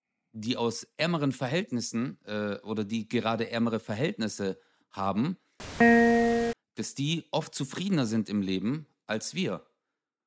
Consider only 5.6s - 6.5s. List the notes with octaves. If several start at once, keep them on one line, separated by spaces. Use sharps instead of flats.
A#3